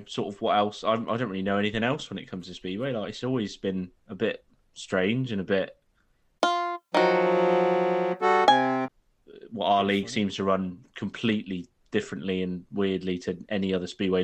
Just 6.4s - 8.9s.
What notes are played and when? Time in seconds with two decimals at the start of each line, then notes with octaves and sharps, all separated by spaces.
6.43 F4
6.94 D#3 F3 F#3 F#4
8.22 G3 F#4 A4
8.48 C3 C4 G#5